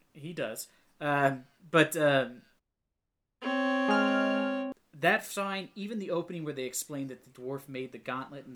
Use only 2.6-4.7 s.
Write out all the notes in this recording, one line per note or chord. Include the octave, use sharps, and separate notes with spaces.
C4 C#5
G#3 F6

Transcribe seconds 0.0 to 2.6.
he does um, but um,